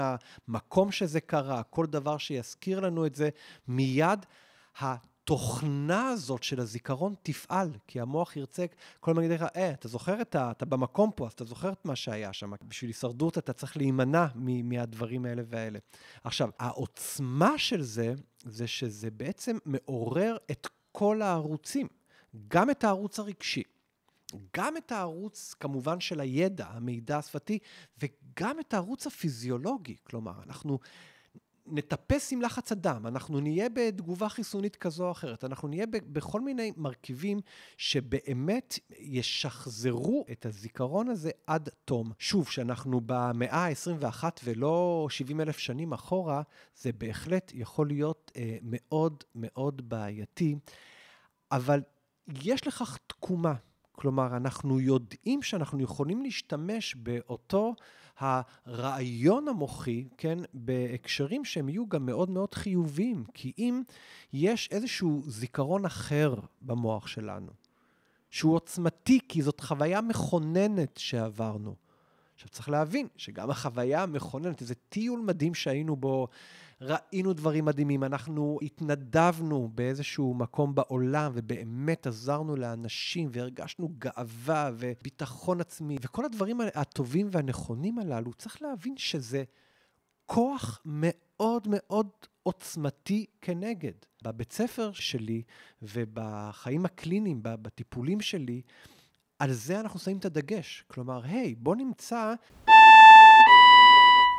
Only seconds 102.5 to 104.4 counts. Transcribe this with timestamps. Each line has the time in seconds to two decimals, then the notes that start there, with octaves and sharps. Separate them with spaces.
102.69 A5
103.48 B5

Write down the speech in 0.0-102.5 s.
המקום שזה קרה, כל דבר שיזכיר לנו את זה, מיד התוכנה הזאת של הזיכרון תפעל, כי המוח ירצה כל הזמן להגיד לך, אה, אתה זוכר את ה... אתה במקום פה, אז אתה זוכר את מה שהיה שם. בשביל הישרדות אתה צריך להימנע מהדברים האלה והאלה. עכשיו, העוצמה של זה, זה שזה בעצם מעורר את כל הערוצים, גם את הערוץ הרגשי. גם את הערוץ, כמובן, של הידע, המידע השפתי, וגם את הערוץ הפיזיולוגי. כלומר, אנחנו נטפס עם לחץ הדם, אנחנו נהיה בתגובה חיסונית כזו או אחרת, אנחנו נהיה בכל מיני מרכיבים שבאמת ישחזרו את הזיכרון הזה עד תום. שוב, שאנחנו במאה ה-21 ולא 70 אלף שנים אחורה, זה בהחלט יכול להיות אה, מאוד מאוד בעייתי, אבל יש לכך תקומה. כלומר, אנחנו יודעים שאנחנו יכולים להשתמש באותו הרעיון המוחי, כן, בהקשרים שהם יהיו גם מאוד מאוד חיוביים, כי אם יש איזשהו זיכרון אחר במוח שלנו, שהוא עוצמתי, כי זאת חוויה מכוננת שעברנו, עכשיו, צריך להבין שגם החוויה המכוננת, איזה טיול מדהים שהיינו בו, ראינו דברים מדהימים, אנחנו התנדבנו באיזשהו מקום בעולם, ובאמת עזרנו לאנשים, והרגשנו גאווה וביטחון עצמי, וכל הדברים הטובים והנכונים הללו, צריך להבין שזה כוח מאוד מאוד עוצמתי כנגד. בבית ספר שלי ובחיים הקליניים, בטיפולים שלי, על זה אנחנו שמים את הדגש. כלומר, היי, בוא נמצא